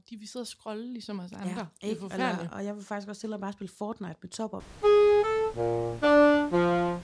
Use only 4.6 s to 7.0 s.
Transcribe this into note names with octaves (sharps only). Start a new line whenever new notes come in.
G#4
A4
A#2
D4
F3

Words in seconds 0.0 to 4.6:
De vil sidde og scrolle ligesom os andre. ja, det er forfærdeligt. eller, og jeg vil faktisk også hellere bare spille Fortnite med topper.